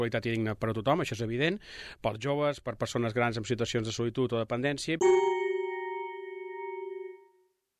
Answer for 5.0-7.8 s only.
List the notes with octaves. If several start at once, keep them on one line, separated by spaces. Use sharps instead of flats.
F#4 G4 A#5 A#6 C#7